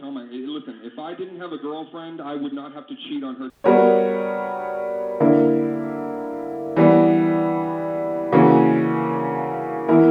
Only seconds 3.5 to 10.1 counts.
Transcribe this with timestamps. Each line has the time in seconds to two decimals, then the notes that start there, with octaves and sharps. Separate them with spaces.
3.64 G3 B3 F#4 A#4 C#5
5.20 D3 A#3 E4 A#4
6.76 E3 G3 B3
8.32 C#3 E3 A#3 C#4 F#4
9.88 E3 B3 E4 A#4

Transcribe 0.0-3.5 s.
Oh my! Listen, if I didn't have a girlfriend, I would not have to cheat on her